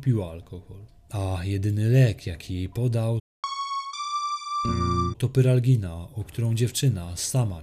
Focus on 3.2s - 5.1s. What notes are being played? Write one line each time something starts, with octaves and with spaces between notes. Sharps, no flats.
C#6
D6
F2 A#2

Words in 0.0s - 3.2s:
piła alkohol. A jedyny lek, jaki jej podał,